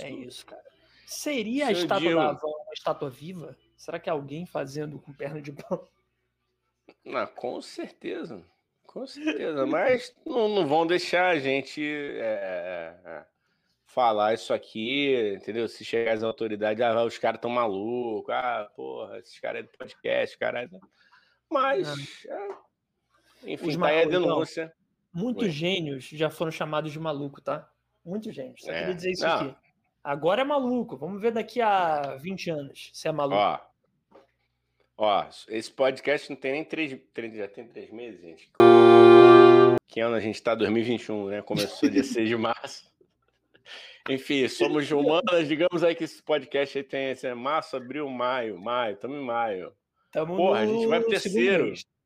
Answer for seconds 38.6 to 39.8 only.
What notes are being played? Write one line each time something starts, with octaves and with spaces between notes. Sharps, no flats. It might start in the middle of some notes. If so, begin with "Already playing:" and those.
Already playing: A#2 F4 G4
B2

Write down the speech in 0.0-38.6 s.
É isso, cara. Seria a estátua da Avon uma estátua viva? Será que é alguém fazendo com perna de pau? Não, com certeza. Com certeza. Mas não, não, vão deixar a gente é, é, é falar isso aqui, entendeu? Se chegar as autoridades, ah, os caras estão malucos, ah, porra, esses caras é do podcast, cara. Mas, é. enfim, Os tá aí a denúncia. Então, muitos gênios já foram chamados de maluco, tá? Muitos gênios. Só é. queria dizer isso não. aqui. Agora é maluco. Vamos ver daqui a 20 anos se é maluco. Ó, ó esse podcast não tem nem três, três já tem três meses, gente.